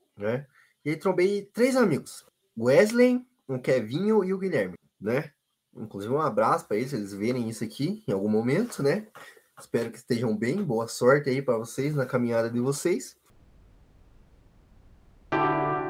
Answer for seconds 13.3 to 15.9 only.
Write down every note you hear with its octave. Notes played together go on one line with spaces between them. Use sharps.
D3 E4 F#4 G4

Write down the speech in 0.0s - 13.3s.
né? E aí trombei três amigos: Wesley, o Kevinho e o Guilherme, né? Inclusive, um abraço para eles, se eles verem isso aqui em algum momento, né? Espero que estejam bem. Boa sorte aí para vocês na caminhada de vocês.